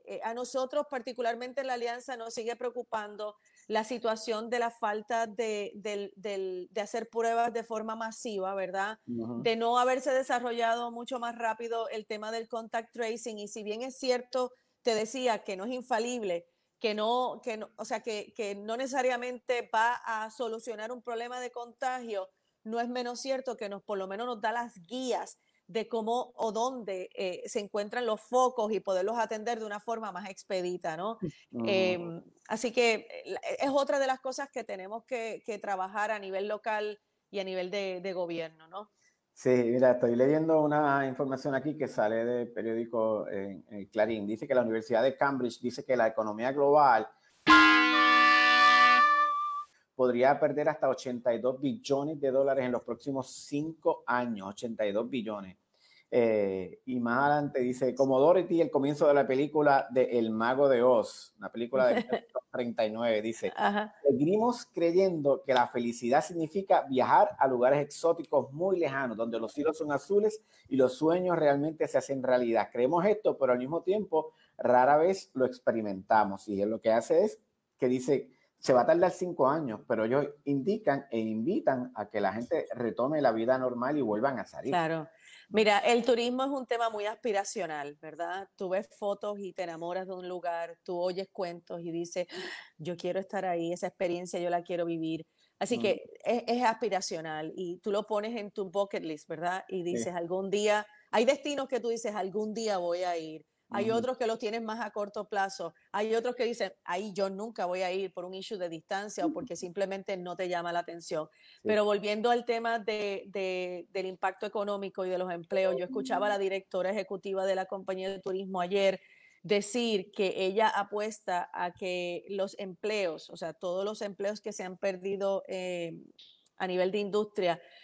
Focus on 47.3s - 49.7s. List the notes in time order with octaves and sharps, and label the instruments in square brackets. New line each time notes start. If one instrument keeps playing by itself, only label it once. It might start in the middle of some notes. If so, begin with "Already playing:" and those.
[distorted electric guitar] B3 [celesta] D#4 C6 F6 [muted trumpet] G#4
[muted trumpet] D5 [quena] D6